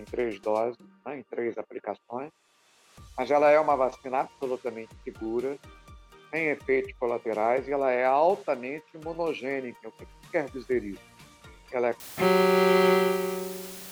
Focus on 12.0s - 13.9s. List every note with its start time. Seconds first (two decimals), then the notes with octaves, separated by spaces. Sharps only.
12.19 F#3 G4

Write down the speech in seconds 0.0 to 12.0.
em três doses, né, em três aplicações. Mas ela é uma vacina absolutamente segura, sem efeitos colaterais, e ela é altamente imunogênica. O que quer dizer isso? Ela